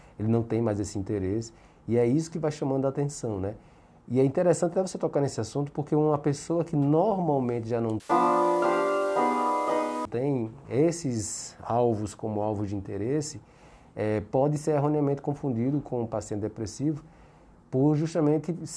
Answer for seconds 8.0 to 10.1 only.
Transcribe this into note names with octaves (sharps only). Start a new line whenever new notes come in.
F3 B3 D4
D4 G4 C5 F5
B3 D#4 G#4 D5
D#4 G#4 B4 D#5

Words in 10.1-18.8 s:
tem esses alvos como alvos de interesse, é, pode ser erroneamente confundido com um paciente depressivo, por justamente